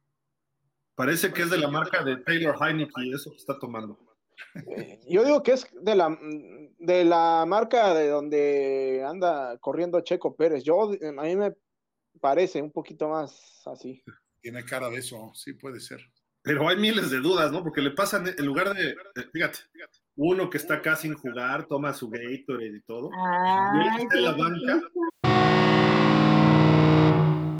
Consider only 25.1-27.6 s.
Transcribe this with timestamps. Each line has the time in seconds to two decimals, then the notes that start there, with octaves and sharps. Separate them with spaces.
25.24 D#3 F#4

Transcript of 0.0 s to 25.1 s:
Parece que es de la marca de Taylor Heineke, eso que está tomando. Yo digo que es de la, de la marca de donde anda corriendo Checo Pérez. Yo, a mí me parece un poquito más así. Tiene cara de eso, sí puede ser. Pero hay miles de dudas, ¿no? Porque le pasan, en lugar de, fíjate, uno que está acá sin jugar, toma su Gatorade y todo. y está en la banca.